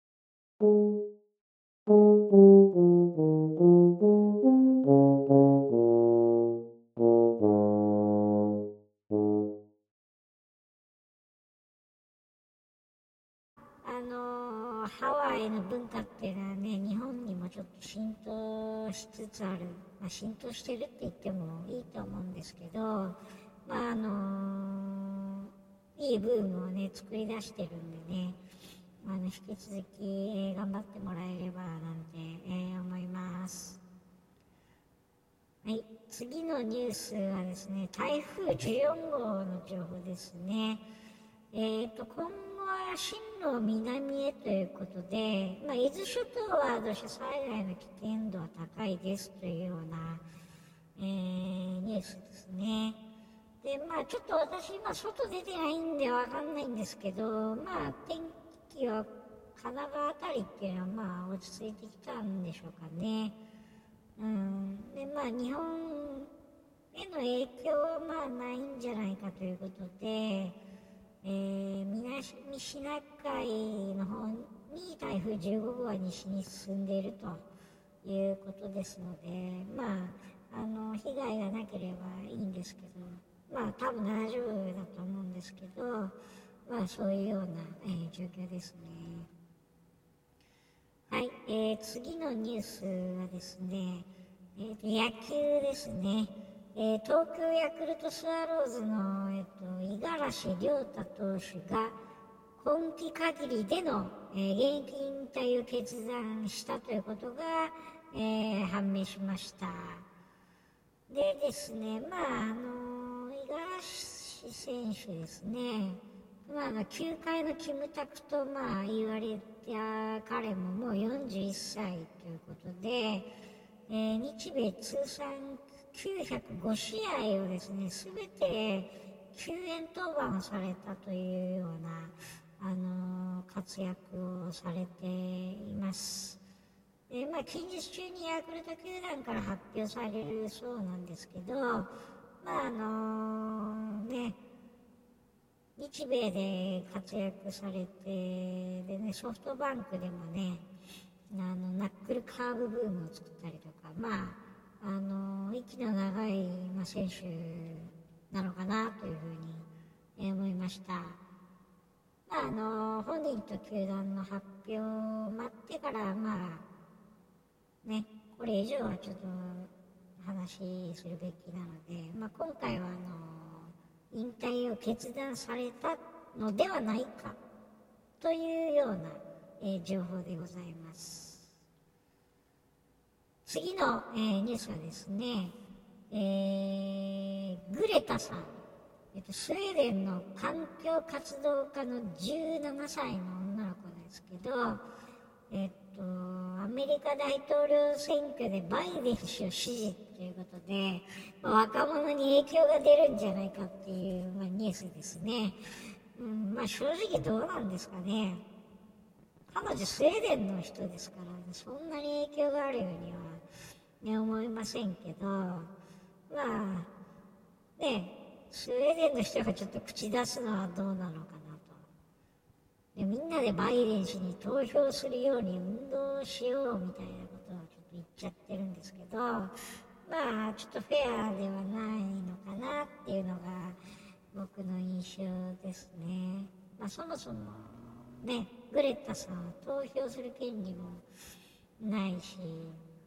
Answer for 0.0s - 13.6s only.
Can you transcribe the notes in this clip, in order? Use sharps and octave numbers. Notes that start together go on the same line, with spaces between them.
G#3
G#3
G3
F3
D#3
F3
G#3
C4
C#3
C#3
A#2
A#2
G#2
G#2